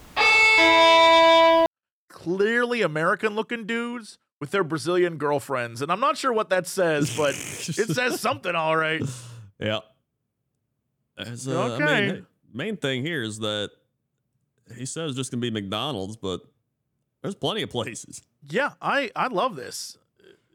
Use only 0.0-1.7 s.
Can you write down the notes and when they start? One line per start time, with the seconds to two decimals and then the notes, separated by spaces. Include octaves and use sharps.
0.18 A4
0.58 E4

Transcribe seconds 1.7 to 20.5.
clearly American looking dudes with their Brazilian girlfriends. And I'm not sure what that says, but it says something all right. Yeah. As, uh, I Okay. mean, main thing here is that he says just gonna be McDonald's, but there's plenty of places. Yeah, I, I love this.